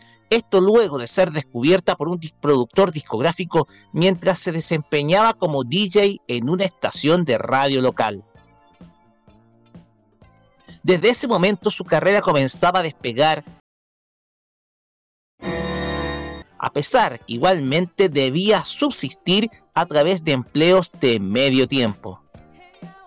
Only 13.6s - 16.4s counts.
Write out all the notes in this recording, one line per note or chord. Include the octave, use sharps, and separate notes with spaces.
D2 D3 E3 F#3 F4 A#6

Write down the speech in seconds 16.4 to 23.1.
a pesar que igualmente debía subsistir a través de empleos de medio tiempo.